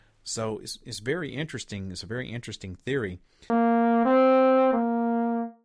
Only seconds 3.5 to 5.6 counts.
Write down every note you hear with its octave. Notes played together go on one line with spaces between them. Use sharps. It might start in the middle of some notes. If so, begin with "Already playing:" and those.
Already playing: A#3
C4
A#3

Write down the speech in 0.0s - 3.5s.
So it's, it's very interesting. It's a very interesting theory.